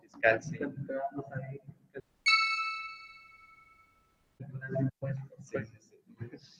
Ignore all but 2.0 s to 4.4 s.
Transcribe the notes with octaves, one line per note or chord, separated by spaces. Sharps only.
E6 C#7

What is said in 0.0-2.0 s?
Fiscal, sí. Ahí,